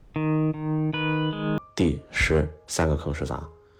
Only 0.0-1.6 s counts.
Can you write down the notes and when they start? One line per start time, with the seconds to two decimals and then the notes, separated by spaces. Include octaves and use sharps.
0.16 D#3
0.54 D#3
0.93 D#3 B4
1.33 G#3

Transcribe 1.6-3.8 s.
第十三个坑是啥？